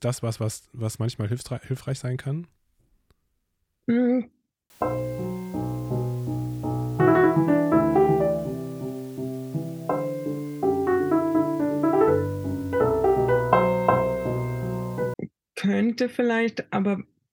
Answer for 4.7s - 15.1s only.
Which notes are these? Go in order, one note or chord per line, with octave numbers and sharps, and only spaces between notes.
B1 C5
F#3
B1
B2
B1
B1
E3 F#4
E4
F#4
E4
E3
D4
D2 E4
G4
E3
D5
C3
C3
C3
E3
D3 C5
D3
F#2 G4
F#4
D3
E4
D3 E4
D4
D3
E4
G4
A4
G1 B4
F#2
B4
C2 A4
G4
B2
B4
F#3 C5
C2 C5
B2
F#3
B2 B4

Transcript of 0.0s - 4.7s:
das was, was, was manchmal hilfreich, sein kann? Mhm.